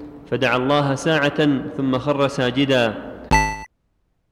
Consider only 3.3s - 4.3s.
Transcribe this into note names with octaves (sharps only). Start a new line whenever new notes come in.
G#1 A5 B6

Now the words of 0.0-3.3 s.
فدعا الله ساعة ثم خر ساجدا